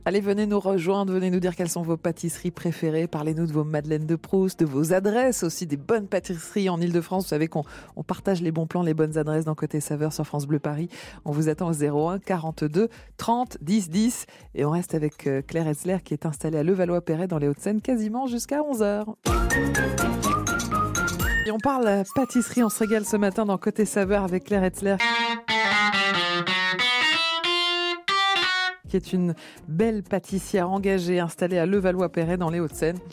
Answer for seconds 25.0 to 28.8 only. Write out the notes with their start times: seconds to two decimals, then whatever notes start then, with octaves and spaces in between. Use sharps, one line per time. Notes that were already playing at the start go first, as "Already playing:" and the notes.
Already playing: A#3
25.50 A3
25.65 G3
25.71 G#3
25.94 G3
26.15 F3
26.48 F#3
26.80 B3
27.01 D#4
27.13 E4
27.45 F4
28.09 G4
28.36 F4
28.42 F#4